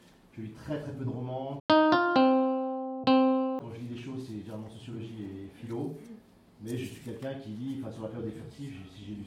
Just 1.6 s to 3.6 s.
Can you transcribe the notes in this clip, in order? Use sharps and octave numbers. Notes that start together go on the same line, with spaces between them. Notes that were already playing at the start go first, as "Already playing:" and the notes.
D#4
F4
C4
C4